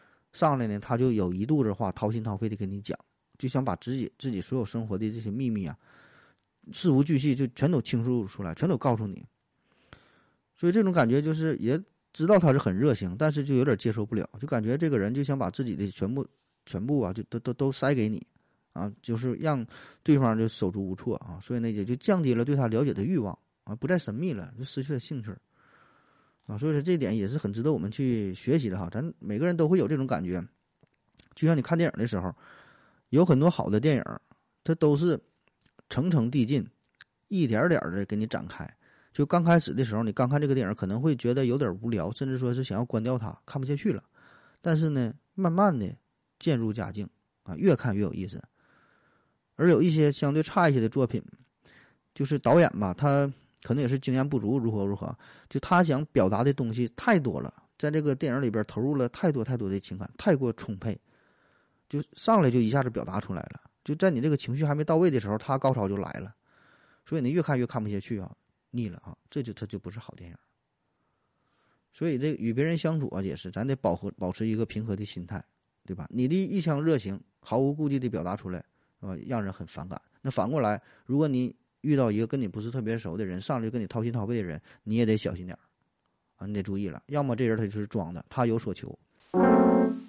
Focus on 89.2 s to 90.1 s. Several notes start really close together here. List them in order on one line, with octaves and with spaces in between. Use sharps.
F#3 C#4 A#3 C4 A3